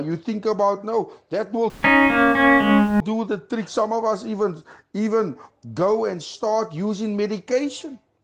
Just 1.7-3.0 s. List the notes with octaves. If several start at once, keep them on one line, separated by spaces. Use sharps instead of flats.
C#4 D#4
A#3
C#4
G#3